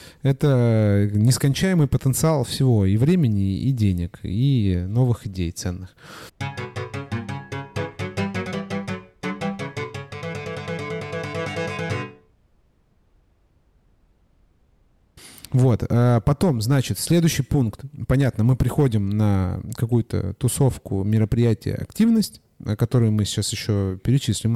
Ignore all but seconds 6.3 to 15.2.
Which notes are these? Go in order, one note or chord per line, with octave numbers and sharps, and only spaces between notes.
C#3
B2 D3
B2 D3
C#3
A#2
C#3
C#3
C#3 E3
D3 F#3
E3 G3
F#3 A#3
F#3
E3 G3
E3 G3
D3 F#3
D3 F#3
E3 G3
C#3 E3
B2 D3
C#3
D3
E3
D3
E3
D3
E3
D3
E3
D3
E3
D3
E3
D3
E3
D3
E3
B2 D3